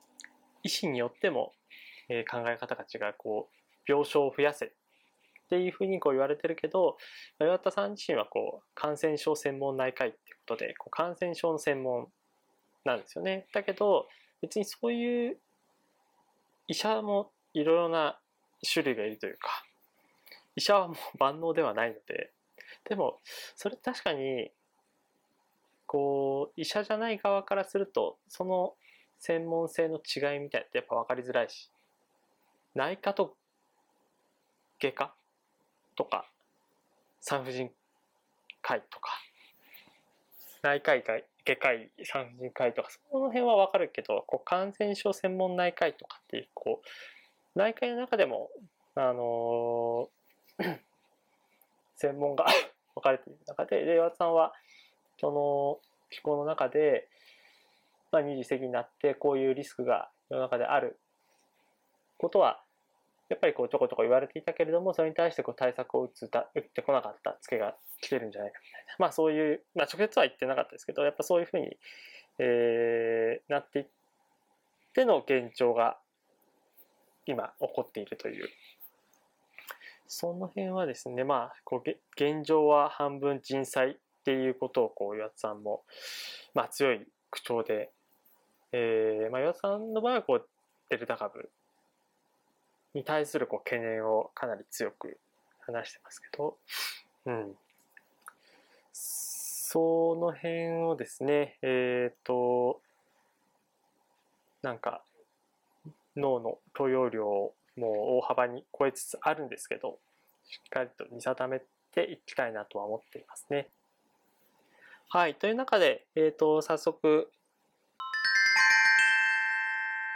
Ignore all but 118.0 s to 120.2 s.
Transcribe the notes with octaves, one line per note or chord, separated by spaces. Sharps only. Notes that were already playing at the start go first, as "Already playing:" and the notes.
Already playing: C6 E6
A6
G6 A#6
A6 C7
A6 C7
A5 C6 G6 A#6 D7
A#6 D7
G6 A#6
E7 G7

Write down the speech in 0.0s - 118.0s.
医師によっても、えー考え方が違うこう病床を増やせっていうふうにこう言われてるけど岩田さん自身はこう感染症専門内科医ってことでこう感染症の専門なんですよね。だけど別にそういう医者もいろいろな種類がいるというか医者はもう万能ではないのででもそれ確かにこう医者じゃない側からするとその専門性の違いみたいってやっぱ分かりづらいし内科と外科とか産婦人科医とか内科医外科医産婦人科医とかその辺は分かるけどこう感染症専門内科医とかっていうこう内科医の中でもあの専門が分かれている中でで岩田さんはその気候の中で、まあ、二次席になってこういうリスクが世の中であることはやっぱりこうちょこちょこ言われていたけれどもそれに対してこう対策を打つ打ってこなかったツケが来てるんじゃないかみたいな。まあそういう、まあ、直接は言ってなかったですけどやっぱそういうふうに、えーなっていっての現状が今起こっているという。その辺はですねまあこう現状は半分人災っていうことをこう岩田さんも、まあ、強い口調で、えーまあ、岩田さんの場合はこうデルタ株に対するこう懸念をかなり強く話してますけど、うん、その辺をですねえっ、となんか脳の許容量もう大幅に超えつつあるんですけどしっかりと見定めていきたいなとは思っていますね。はい。という中で、えっ、と、早速、